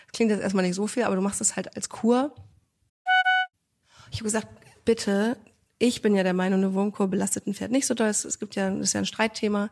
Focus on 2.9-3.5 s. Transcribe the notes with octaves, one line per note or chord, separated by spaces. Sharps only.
F#5
F#5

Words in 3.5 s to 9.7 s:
Ich habe gesagt, bitte, ich bin ja der Meinung, eine Wurmkur belastet ein Pferd nicht so doll. Es, gibt ja, das ist ja ein Streitthema.